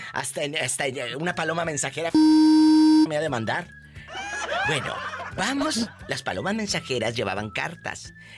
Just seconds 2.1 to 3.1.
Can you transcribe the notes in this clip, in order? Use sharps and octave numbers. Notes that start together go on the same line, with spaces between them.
D#4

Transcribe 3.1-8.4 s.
me ha de mandar. Bueno, vamos. Las palomas mensajeras llevaban cartas.